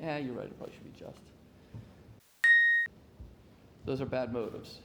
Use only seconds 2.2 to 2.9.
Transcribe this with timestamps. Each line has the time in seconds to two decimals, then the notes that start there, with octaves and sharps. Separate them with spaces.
2.44 A#6